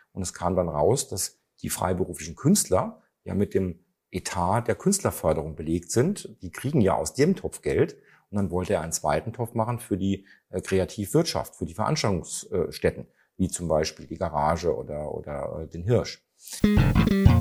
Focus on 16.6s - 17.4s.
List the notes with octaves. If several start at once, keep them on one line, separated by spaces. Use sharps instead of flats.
G#3
F1 G#2 D3
A1 G2 C3
G3 A3
F2 A#2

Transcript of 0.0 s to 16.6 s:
und es kam dann raus, dass die freiberuflichen Künstler ja mit dem Etat der Künstlerförderung belegt sind. Die kriegen ja aus dem Topf Geld. Und dann wollte er einen zweiten Topf machen für die äh, Kreativwirtschaft, für die Veranstaltungsstätten, wie zum Beispiel die Garage oder, oder äh, den Hirsch.